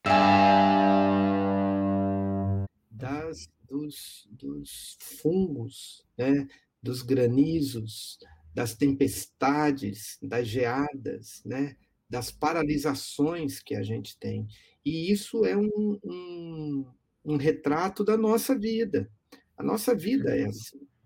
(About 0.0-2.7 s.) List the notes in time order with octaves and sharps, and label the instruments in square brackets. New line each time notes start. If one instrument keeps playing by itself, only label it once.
[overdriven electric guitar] G2 [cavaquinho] E5 G#5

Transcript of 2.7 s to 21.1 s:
Das, dos, dos fungos, né? Dos granizos, das tempestades, das geadas, né? Das paralisações que a gente tem. E isso é um, um, um retrato da nossa vida. A nossa vida é assim.